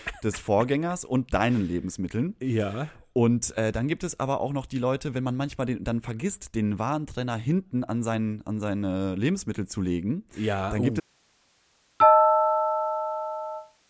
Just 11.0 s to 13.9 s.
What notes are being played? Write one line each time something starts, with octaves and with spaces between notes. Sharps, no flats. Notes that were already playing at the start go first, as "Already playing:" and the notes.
D#5 A5 E6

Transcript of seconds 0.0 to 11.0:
des Vorgängers und deinen Lebensmitteln. ja. Und äh, dann gibt es aber auch noch die Leute, wenn man manchmal den, dann vergisst, den Warentrenner hinten an, seinen, an seine Lebensmittel zu legen, Ja, dann gibt oh.